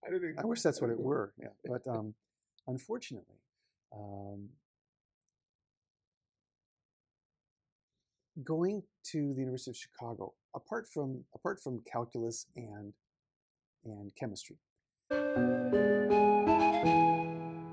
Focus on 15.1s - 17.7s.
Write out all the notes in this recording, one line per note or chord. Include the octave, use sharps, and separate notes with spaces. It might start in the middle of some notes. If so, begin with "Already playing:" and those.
Already playing: D4 C5
B2
G#3 D5
G#3 G#5
E4 A5
G#5
F5
E3 G#5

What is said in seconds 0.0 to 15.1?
I, didn't, I wish that's what it were. Yeah, but um, unfortunately, um, going to the University of Chicago, apart from apart from calculus and and chemistry,